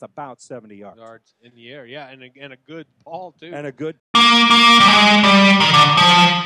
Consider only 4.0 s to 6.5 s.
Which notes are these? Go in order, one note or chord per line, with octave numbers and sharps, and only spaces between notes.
A#3
A#3
G3
G#3
G3
D#3
D3
F3